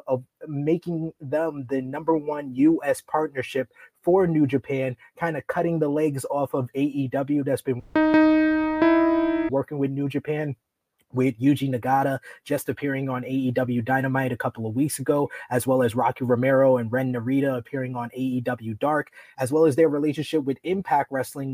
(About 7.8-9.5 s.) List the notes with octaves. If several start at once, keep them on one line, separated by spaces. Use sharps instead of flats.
D#4
D#4
E4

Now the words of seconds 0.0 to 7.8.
of making them the number one U.S. partnership for New Japan, kind of cutting the legs off of AEW that's been